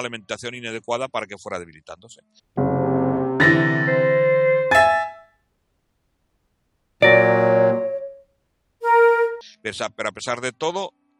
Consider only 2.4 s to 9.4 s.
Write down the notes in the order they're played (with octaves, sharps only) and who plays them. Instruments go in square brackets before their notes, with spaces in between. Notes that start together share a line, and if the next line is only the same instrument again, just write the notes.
[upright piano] F#1 [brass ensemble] C3
[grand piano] D3 E3 [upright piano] A6 A#6
[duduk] C5
[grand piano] E5 G#5 [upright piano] A6
[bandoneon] A#2 F#3 [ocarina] C#5 [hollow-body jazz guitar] D5 [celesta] A#6 D7
[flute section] A#4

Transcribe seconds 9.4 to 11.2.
Pero a pesar de todo,